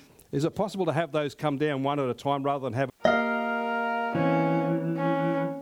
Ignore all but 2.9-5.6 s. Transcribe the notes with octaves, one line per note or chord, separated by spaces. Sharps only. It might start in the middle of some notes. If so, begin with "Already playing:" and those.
A#3 G4 A#4 D#5 F5
E3 C4 C#4
C#4